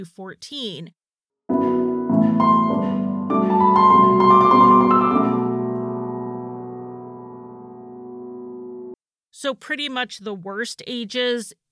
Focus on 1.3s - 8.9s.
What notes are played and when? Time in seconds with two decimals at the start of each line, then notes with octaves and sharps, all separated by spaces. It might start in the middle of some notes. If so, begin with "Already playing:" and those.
1.49 F#2 D3 F#3 B3 E4
2.10 A2 E3 B3 E4
2.40 C6
2.70 G2 D3 G3 B3 D4
3.30 G2 F#3 A3 D4 D6
3.50 A5
3.60 B5
3.76 C6
3.90 C2 B2 F#3 A3 C6
4.20 C6
4.30 D6
4.41 D6
4.51 B2 G3 B3 C6
4.61 C6
4.71 D6
4.81 C6
4.91 E6
5.01 D6
5.11 B2 F#3 A3 D4 D6